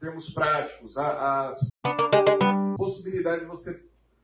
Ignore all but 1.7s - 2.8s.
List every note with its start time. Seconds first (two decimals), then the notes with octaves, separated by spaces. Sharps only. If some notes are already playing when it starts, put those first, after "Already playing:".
1.84 B3 D4
1.99 A#3
2.13 G#3 G4
2.27 G#3
2.40 G3 B3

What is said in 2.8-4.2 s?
possibilidades de você